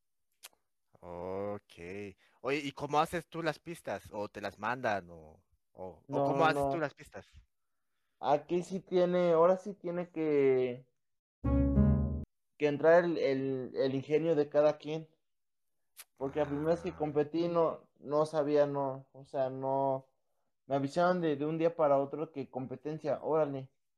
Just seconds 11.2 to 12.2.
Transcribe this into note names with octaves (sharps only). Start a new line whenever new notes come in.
C#2 B2 C#4
D#2 C#3 G#3